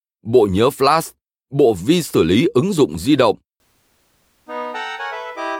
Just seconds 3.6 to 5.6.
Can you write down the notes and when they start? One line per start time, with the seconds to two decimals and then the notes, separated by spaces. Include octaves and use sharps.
4.48 B3 D#4
4.74 A4 F#5 G5 A5 A#5
4.99 A#4 C#5 F#5 G#5
5.12 A4 B4 E5
5.37 E4 G4 D#5 D6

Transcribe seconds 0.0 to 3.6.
bộ nhớ flash, bộ vi xử lý ứng dụng di động,